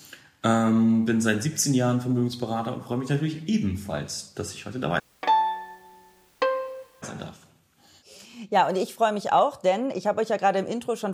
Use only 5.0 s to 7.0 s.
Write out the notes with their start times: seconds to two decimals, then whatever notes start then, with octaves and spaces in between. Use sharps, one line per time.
5.23 F#3 A5
6.42 C5